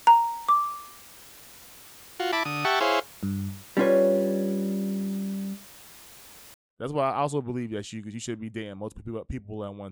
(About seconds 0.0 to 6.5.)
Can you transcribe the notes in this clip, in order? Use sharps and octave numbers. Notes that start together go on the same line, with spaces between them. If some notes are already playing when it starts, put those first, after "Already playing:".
A#5
D6
F4 F#4
E4 A5 B5 D6
D3 D#6
G4 E5 F#5 A5 C#6
E4 G#4 C5 C#5 F5
G2
G3 C#4 D4 F4 B4 C#5